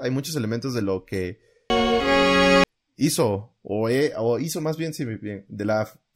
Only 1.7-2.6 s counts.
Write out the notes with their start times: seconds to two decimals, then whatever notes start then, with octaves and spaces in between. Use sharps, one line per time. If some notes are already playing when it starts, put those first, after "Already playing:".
Already playing: A#3 F#4 C#5
2.03 F#3 C#4 G#4 C#5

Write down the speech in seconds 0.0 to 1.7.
Hay muchos elementos de lo que